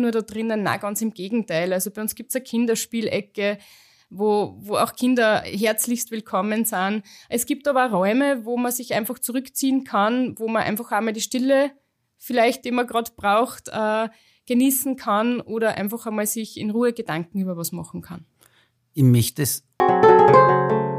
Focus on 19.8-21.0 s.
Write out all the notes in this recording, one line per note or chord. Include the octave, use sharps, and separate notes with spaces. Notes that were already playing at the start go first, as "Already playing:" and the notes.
Already playing: C4 F#4 G#4
F#3
A4
F#3
G#4
C#3
C5
F#3
A3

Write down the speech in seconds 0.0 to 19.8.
nur da drinnen. Na, ganz im Gegenteil. Also bei uns gibt's eine Kinderspielecke, wo, wo auch Kinder herzlichst willkommen sind. Es gibt aber Räume, wo man sich einfach zurückziehen kann, wo man einfach einmal die Stille vielleicht, die man gerade braucht, äh, genießen kann oder einfach einmal sich in Ruhe Gedanken über was machen kann. Ich möchte es